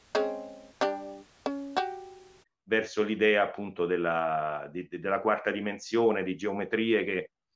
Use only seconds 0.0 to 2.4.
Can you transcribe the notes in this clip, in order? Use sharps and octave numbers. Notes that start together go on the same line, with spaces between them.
G#3 C4 C#4
G3 D4 G4
C#4
F#4 G4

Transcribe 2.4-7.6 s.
verso l'idea appunto della, di, della quarta dimensione, di geometrie che,